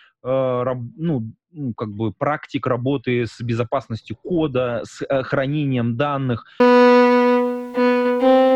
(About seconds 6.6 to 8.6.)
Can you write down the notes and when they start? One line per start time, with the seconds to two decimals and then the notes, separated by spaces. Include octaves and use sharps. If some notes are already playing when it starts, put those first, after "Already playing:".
Already playing: B3
7.75 B3
8.20 C4